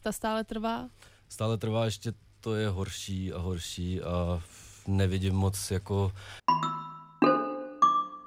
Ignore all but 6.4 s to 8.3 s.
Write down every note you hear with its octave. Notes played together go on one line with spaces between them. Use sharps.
B5
E6
D4 A4 C5
D6